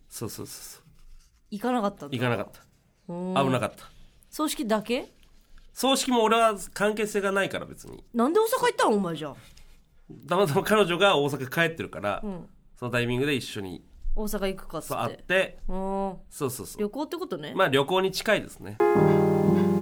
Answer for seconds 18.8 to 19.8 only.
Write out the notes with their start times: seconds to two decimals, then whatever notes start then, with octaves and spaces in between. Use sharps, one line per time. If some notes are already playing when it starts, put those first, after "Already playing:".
Already playing: F4 G#4
18.95 G2 D#3 G3
19.43 G2 F3